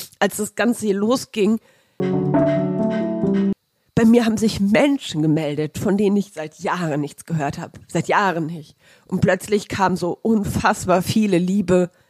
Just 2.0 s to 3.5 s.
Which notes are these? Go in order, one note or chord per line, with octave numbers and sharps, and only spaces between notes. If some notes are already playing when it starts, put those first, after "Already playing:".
Already playing: C#3 F#3
D3
D4 E5
F#3
A3
E4
G3